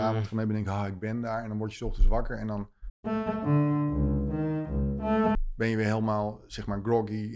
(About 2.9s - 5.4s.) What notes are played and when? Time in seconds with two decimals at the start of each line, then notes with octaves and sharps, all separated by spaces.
3.05 A3
3.43 D3
3.89 C#2
4.30 D#3
4.70 C#2
5.02 A3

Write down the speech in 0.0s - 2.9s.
avond van hebben. En denk, ah, ik ben daar. En dan word je 's ochtends wakker en dan